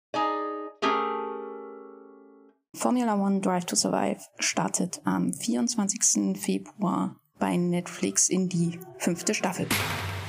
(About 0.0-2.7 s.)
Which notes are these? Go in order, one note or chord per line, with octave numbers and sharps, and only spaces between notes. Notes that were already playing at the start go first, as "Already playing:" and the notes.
D#4 G#4 D5
A3 C#4 G4 G#4 A#4